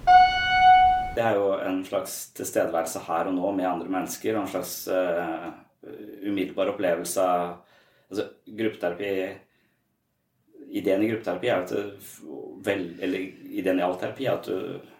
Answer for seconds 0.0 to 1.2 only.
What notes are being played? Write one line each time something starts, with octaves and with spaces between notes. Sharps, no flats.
F#5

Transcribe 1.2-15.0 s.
Det er jo en slags tilstedeværelse her og nå med andre mennesker. En slags uh, umiddelbar opplevelse av altså, Gruppeterapi Ideen i gruppeterapi er at vel, eller ideen i all terapi er at du,